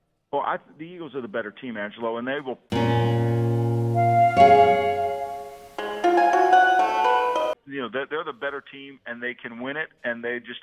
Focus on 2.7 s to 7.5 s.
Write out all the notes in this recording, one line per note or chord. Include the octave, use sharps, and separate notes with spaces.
A#2 C#4
F5
G#4 C#5
G#3
F4
G#5
F#4
F#5
A3
B4
D#5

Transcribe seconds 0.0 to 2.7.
Well, I, the Eagles are the better team, Angelo, and they will.